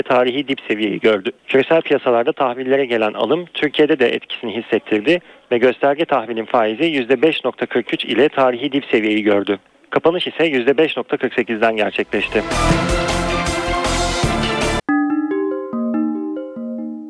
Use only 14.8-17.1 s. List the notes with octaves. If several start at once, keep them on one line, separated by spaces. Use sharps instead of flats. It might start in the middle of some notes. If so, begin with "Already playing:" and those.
D4
D#4
G4
C5
A#3
D#4
G4
C5
A#3
D#4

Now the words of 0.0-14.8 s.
tarihi dip seviyeyi gördü. Küresel piyasalarda tahvillere gelen alım Türkiye'de de etkisini hissettirdi ve gösterge tahvilin faizi %5.43 ile tarihi dip seviyeyi gördü. Kapanış ise %5.48'den gerçekleşti.